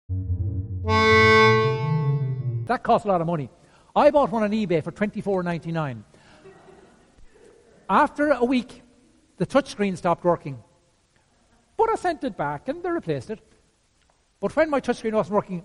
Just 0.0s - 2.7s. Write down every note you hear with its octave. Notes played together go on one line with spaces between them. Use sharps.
F#2
F2
A2
F#2
F#2 A3
A2
A#2
C3
D#3
C#3
C3
A#2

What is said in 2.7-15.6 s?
That costs a lot of money. I bought one on eBay for $24.99. After a week, the touchscreen stopped working. But I sent it back and they replaced it. But when my touchscreen wasn't working,